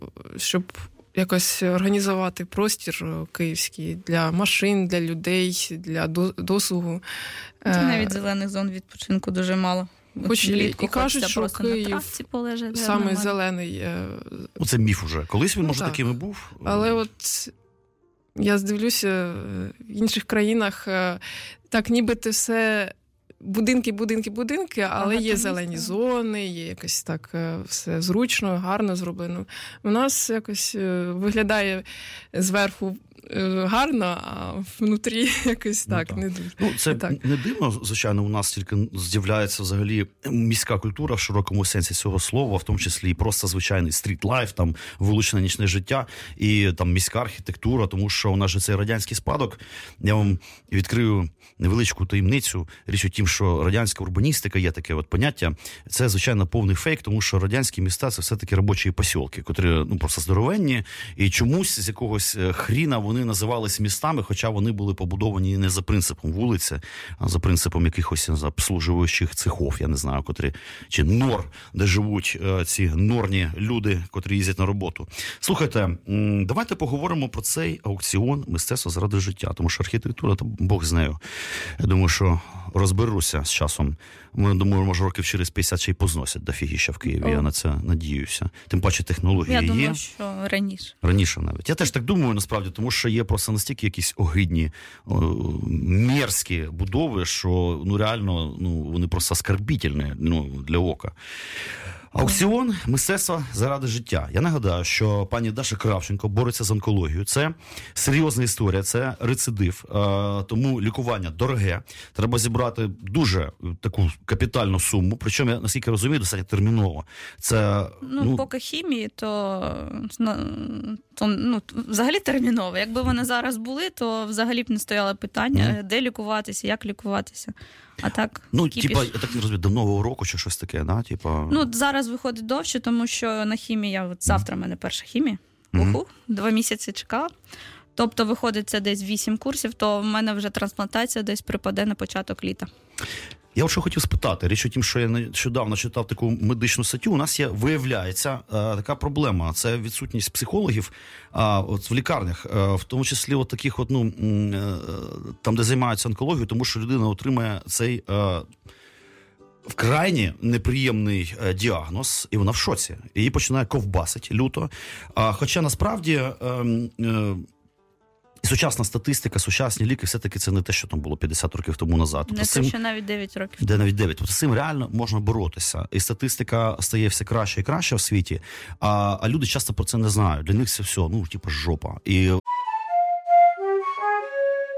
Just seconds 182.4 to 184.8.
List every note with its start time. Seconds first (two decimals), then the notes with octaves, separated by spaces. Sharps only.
182.47 B5
182.66 A5
182.88 F5
183.27 F5
183.58 G4
183.81 C#6
184.00 G#4
184.21 C#5